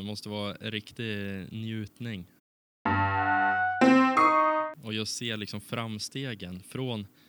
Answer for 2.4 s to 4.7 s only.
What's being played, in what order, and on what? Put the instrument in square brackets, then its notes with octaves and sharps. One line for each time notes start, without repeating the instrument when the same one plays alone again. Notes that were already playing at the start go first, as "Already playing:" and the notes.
[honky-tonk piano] G2
[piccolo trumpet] F#5
[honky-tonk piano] C4
[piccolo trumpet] D#4 [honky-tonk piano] C#6 D#6 C7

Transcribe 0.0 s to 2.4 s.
Det måste vara riktig njutning.